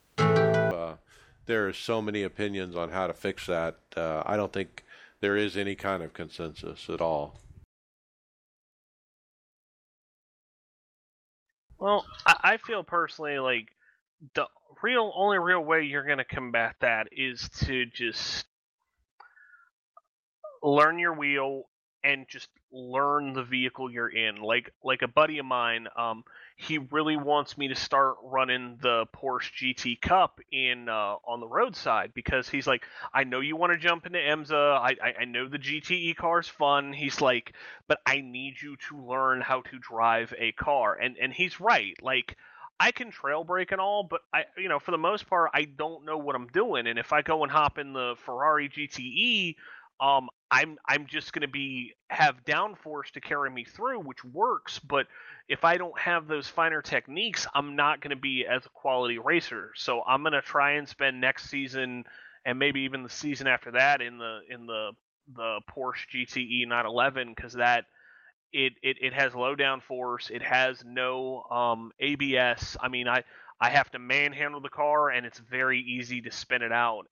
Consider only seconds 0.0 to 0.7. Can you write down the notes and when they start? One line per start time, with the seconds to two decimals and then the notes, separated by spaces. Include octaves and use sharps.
0.18 A2 E3 A3 A4
0.36 G4
0.54 B4